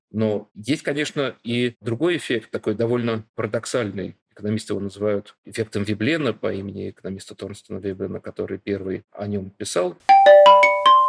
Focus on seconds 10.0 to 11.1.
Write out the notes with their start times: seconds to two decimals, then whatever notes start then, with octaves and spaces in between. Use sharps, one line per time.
10.09 G5
10.26 D5
10.46 B5
10.63 C#7
10.86 C6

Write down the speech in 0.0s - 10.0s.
Но есть, конечно, и другой эффект, такой довольно парадоксальный. Экономисты его называют эффектом Виблена по имени экономиста Торнстона Виблена, который первый о нем писал.